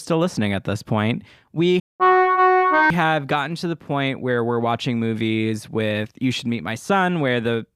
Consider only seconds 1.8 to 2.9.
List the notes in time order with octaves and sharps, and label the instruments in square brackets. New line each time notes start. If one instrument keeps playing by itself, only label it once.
[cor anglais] F#4
F#4
D#4